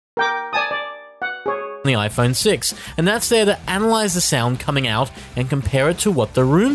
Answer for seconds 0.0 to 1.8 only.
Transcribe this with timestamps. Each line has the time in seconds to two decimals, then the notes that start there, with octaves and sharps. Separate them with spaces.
0.17 A#4 G5 D6
0.53 D5 G#5 A5 D#6
0.71 D5
1.22 F#5
1.46 G#4 C#5